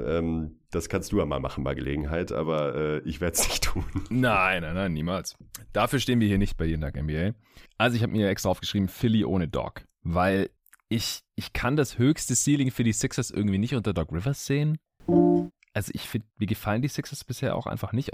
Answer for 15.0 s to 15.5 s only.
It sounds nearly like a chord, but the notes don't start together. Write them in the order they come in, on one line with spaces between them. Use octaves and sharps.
F3 D4 F4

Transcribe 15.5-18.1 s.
Also ich finde, mir gefallen die Sixers bisher auch einfach nicht.